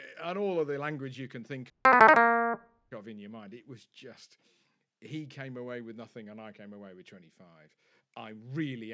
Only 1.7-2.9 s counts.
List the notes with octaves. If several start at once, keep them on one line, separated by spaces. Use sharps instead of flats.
C4
B3
A3
D#4
A#3